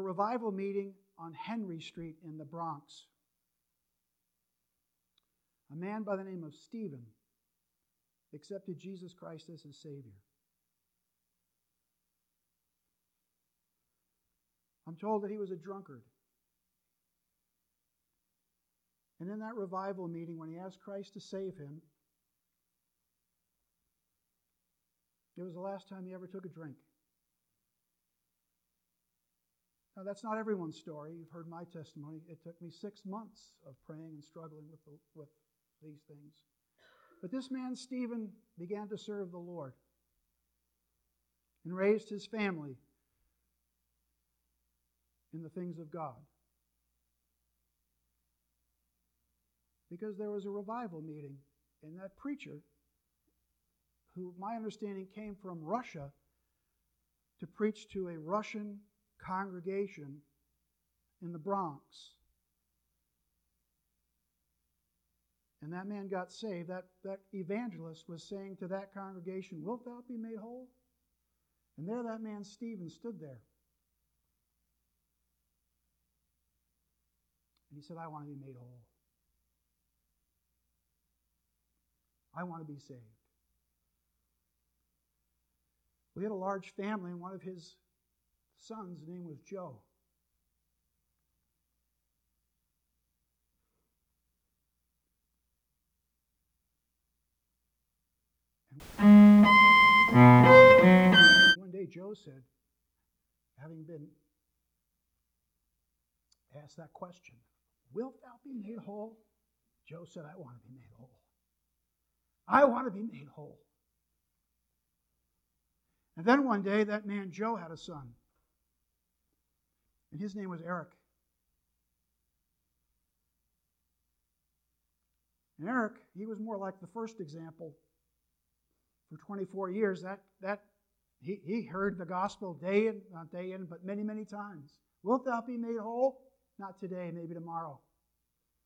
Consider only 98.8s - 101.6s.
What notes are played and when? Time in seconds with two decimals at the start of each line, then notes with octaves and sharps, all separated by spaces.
98.98 G#3
99.46 C6
100.11 B2
100.46 C5
100.81 F#3
101.15 G6